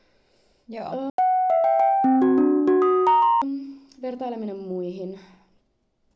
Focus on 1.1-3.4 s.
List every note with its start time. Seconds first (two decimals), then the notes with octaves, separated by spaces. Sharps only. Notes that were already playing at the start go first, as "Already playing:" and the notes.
1.18 F#5
1.50 E5
1.64 G5
1.80 G5
2.04 C4
2.22 F#4
2.38 D4
2.68 F#4
2.82 D#6
3.07 A#5
3.22 C6